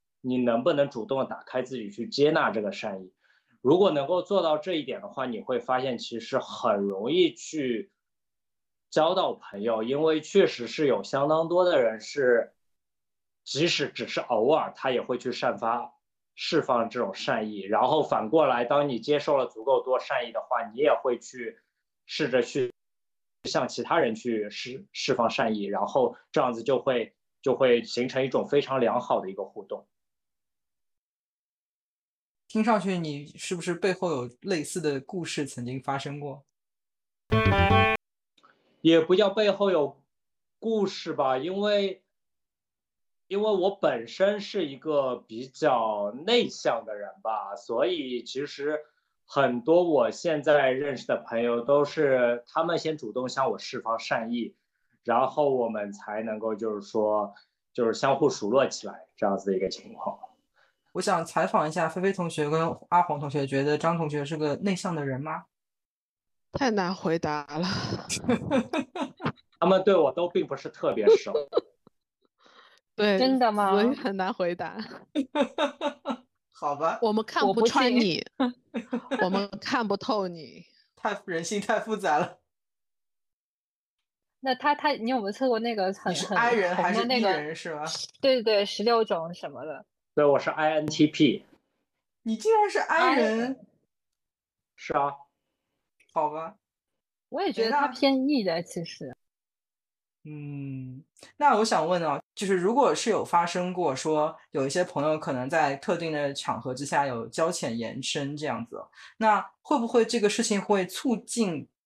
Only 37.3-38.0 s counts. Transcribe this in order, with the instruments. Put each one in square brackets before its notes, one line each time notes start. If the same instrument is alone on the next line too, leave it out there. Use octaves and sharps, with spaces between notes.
[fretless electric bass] A2 [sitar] A3
[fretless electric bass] G2
[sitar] G3
[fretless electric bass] F2
[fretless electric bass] G2 [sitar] A3